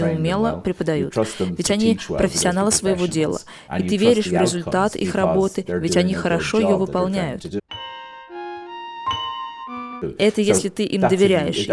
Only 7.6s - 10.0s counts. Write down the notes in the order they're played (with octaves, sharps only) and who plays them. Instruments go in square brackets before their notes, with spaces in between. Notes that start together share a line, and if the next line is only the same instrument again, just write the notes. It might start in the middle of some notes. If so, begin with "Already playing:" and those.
[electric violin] C5 A#5 [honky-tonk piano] F#7
[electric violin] F4 G#5
A#5
[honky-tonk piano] C6 F#7
[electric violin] B3 D6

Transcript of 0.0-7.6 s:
умело преподают. Ведь они профессионалы своего дела. И ты веришь в результат их работы, ведь они хорошо ее выполняют.